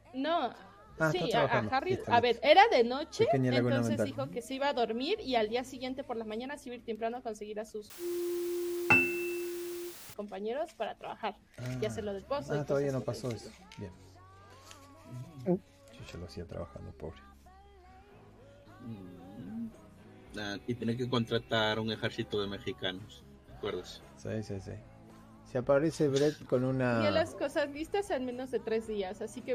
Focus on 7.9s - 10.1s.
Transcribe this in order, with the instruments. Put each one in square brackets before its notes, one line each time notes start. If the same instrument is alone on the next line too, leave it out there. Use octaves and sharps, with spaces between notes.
[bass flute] F4
[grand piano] E7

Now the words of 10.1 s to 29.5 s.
compañeros para trabajar y Ah. hacer lo del pozo. y Ah, todavía no pasó eso. Bien. Yo ya lo hacía trabajando, pobre. Mm. Ah, y tiene que contratar un ejército de mexicanos. ¿te ¿Acuerdas? Sí, sí, sí. Si aparece Brett con una. Tenía las cosas listas en menos de tres días, así que